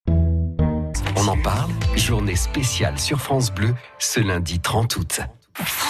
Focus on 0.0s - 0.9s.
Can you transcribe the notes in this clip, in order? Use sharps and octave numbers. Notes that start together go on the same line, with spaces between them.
E2 E3
D#2 D#3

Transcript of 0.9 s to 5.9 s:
On en parle Journée spéciale sur France Bleu ce lundi 30 août.